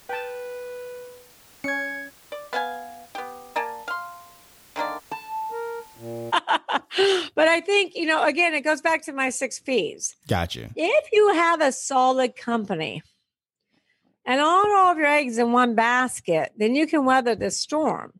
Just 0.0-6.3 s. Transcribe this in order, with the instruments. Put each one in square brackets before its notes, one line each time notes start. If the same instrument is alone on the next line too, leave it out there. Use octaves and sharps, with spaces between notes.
[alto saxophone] B4 [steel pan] G5 A5
[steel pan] C#4 [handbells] G#6 C#7
[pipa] D5
B3 F5 F#5 G#5
B3 G4
A#3 D5 G#5 A5
F5 C6
D3 D#3 A#3 D5
[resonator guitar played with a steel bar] A5
[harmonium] A#4
A#2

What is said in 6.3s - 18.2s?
but I think, you know, again, it goes back to my six P's. Gotcha. If you have a solid company and all, all of your eggs in one basket, then you can weather the storm.